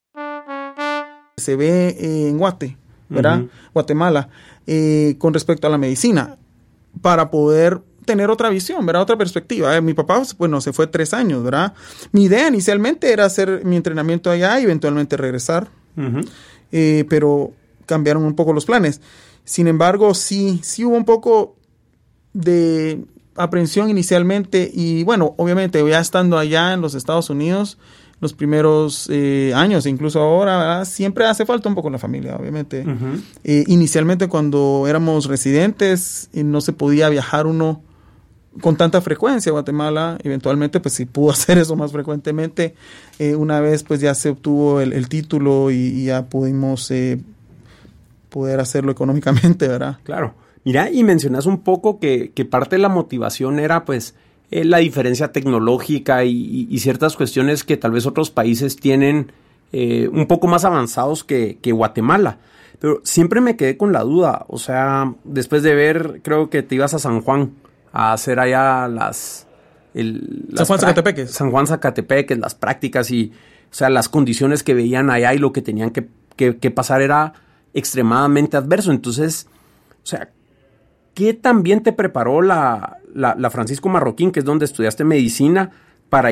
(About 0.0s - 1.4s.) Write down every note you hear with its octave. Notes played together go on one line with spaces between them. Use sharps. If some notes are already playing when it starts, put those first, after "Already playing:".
D4
C#4
D4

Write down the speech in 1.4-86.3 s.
se ve en Guate, ¿verdad? Guatemala, eh, con respecto a la medicina, para poder tener otra visión, ¿verdad? Otra perspectiva. Eh, mi papá, bueno, se fue tres años, ¿verdad? Mi idea inicialmente era hacer mi entrenamiento allá y eventualmente regresar, eh, pero cambiaron un poco los planes. Sin embargo, sí, sí hubo un poco de aprensión inicialmente y bueno, obviamente ya estando allá en los Estados Unidos, los primeros eh, años, incluso ahora, siempre hace falta un poco la familia, obviamente. Eh, inicialmente cuando éramos residentes y no se podía viajar uno con tanta frecuencia a Guatemala, eventualmente pues sí pudo hacer eso más frecuentemente. Eh, una vez pues ya se obtuvo el, título y, y, ya pudimos poder hacerlo económicamente, ¿verdad? Claro. Mira, y mencionas un poco que, parte de la motivación era pues eh, la diferencia tecnológica y, ciertas cuestiones que tal vez otros países tienen eh, un poco más avanzados que, Guatemala. Pero siempre me quedé con la duda, o sea, después de ver, creo que te ibas a San Juan a hacer allá las... San Juan Zacatepeques. San Juan Zacatepeques, las prácticas y, o sea, las condiciones que veían allá y lo que tenían que, que pasar era extremadamente adverso. Entonces, o sea, ¿qué también te preparó la, la, Francisco Marroquín, que es donde estudiaste medicina, para